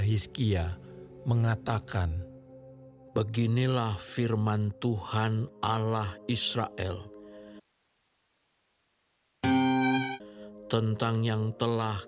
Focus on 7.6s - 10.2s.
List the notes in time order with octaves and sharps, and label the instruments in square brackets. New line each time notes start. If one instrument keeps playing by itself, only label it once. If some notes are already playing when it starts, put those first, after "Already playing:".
[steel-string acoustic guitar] C3 [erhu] G5